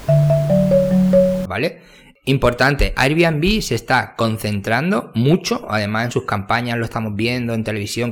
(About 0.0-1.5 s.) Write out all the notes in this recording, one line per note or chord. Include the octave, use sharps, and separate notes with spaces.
D3 E5
E5
F#3 D5
C#5
F#3
C#5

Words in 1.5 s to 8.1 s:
¿vale? Importante, Airbnb se está concentrando mucho, además en sus campañas lo estamos viendo en televisión